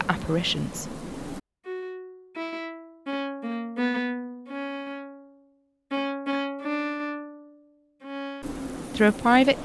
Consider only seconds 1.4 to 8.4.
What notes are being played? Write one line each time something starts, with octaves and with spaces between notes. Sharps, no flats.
F#4
E4
C#4
A#3
B3
C#4
C#4
C#4
D4
C#4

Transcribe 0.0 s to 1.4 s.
apparitions.